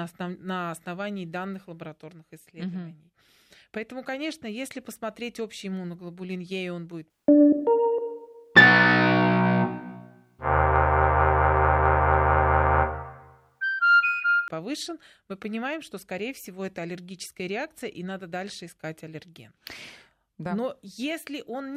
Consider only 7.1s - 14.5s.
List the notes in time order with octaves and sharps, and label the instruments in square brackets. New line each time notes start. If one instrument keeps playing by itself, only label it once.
[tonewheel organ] D4
A#4
[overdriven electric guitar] B2 F#3 [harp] A6
[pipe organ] D#2 C3
[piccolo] G6
F6
D#7
F6